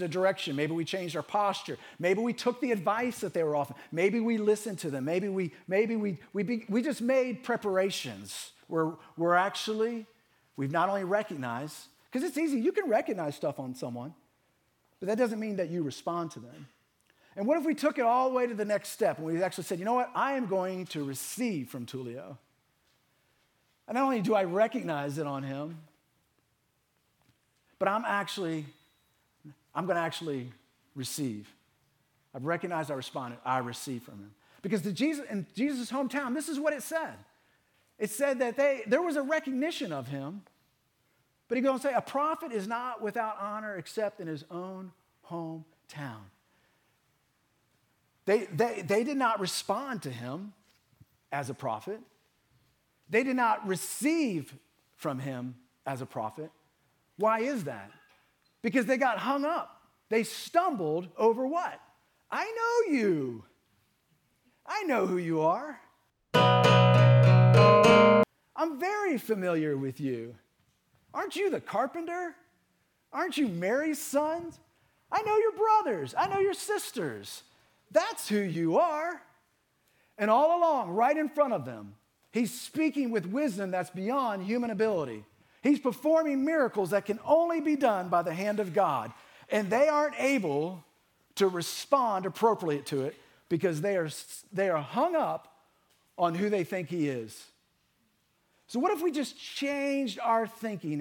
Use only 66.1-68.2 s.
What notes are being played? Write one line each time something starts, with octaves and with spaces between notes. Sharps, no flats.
B2 F#3 B3
B2 F#3 B3
B2 F#3
B2 F#3
A#2 G#3
A#2 G#3 A#3